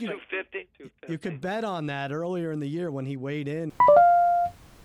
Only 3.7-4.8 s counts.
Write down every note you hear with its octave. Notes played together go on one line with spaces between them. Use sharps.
B5
D5
F5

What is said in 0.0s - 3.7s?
He's you, 250. you could bet on that earlier in the year when he weighed in